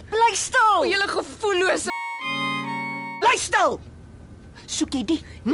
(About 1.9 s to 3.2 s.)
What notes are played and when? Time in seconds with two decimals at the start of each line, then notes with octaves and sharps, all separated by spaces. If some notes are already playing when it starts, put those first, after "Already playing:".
Already playing: A#5 C#6
2.23 C#3 G3 A#3 C#4 C6 D#6
2.66 A#5 C#6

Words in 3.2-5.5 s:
Bly stil. Soek jy die? Hm?